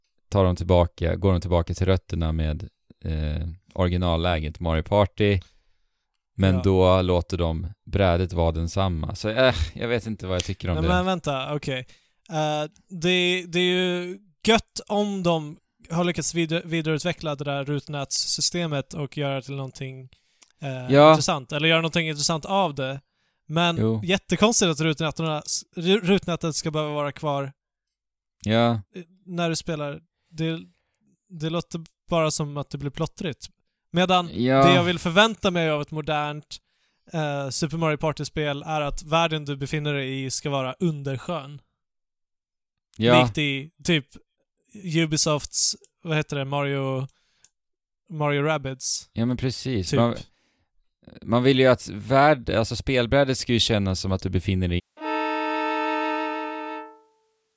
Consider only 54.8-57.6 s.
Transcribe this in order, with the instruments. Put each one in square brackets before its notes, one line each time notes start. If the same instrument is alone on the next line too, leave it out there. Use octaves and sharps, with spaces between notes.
[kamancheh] D#4 A4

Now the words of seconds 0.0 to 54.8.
tar de tillbaka, går de tillbaka till rötterna med eh, originalläget Mario Party. Men Ja. då låter de brädet vara densamma. Så eh, jag vet inte vad jag tycker om Nej, det. men vänta, okej. Eh, det, det är ju gött om de har lyckats vidare, vidareutveckla det där rutnätssystemet och göra det till någonting eh, Ja. intressant. Eller göra någonting intressant av det. Men Jo. jättekonstigt att rutnätet ska behöva vara kvar Ja, när du spelar. Det, det låter bara som att det blir plottrigt. Medan ja. det jag vill förvänta mig av ett modernt eh, Super Mario Party-spel är att världen du befinner dig i ska vara under sjön. ja. Likt i typ Ubisofts, vad heter det, Mario... Mario Rabbids. ja, men precis. Typ. Man, Man vill ju att värld, alltså spelbrädet ska ju kännas som att du befinner dig